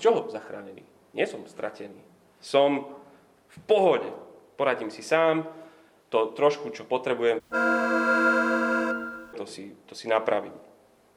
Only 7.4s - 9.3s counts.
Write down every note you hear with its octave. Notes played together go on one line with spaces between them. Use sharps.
A#3 E4 C5 F6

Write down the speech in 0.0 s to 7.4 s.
čoho zachránený. Nie som stratený. Som v pohode. Poradím si sám, to trošku, čo potrebujem,